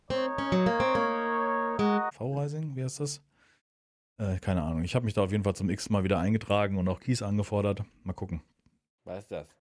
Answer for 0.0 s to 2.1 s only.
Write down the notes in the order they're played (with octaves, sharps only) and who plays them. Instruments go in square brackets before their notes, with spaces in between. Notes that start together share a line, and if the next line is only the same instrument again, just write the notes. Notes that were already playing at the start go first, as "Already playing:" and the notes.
[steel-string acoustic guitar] C4 [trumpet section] D#4 A#4 C#5
[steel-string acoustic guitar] C#4
F#3
A#3
C4
A#3
[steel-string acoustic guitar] G#3 [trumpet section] F#4 A#4 D#5 F#5